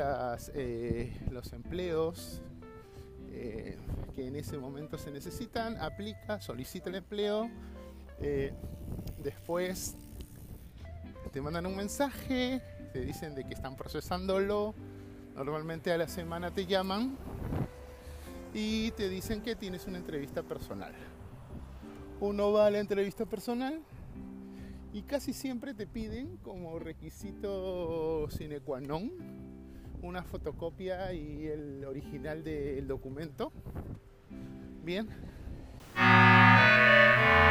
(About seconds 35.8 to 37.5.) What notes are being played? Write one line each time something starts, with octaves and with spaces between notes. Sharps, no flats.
A2 F#3 B3 F#4
B2 A3 B4
D5
E2 D3 A3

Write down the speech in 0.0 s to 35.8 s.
las, eh, los empleos eh, que en ese momento se necesitan, aplica, solicita el empleo, después te mandan un mensaje, te dicen de que están procesándolo, normalmente a la semana te llaman y te dicen que tienes una entrevista personal. Uno va a la entrevista personal y casi siempre te piden como requisito sine qua non una fotocopia y el original del documento. Bien.